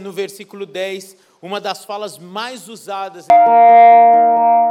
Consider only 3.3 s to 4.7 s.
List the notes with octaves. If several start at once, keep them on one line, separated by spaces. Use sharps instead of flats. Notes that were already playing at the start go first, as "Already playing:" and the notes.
Already playing: D#4 F5
A#3
A#3
D#4
D#4
A#3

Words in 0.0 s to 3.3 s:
no versículo 10, uma das falas mais usadas,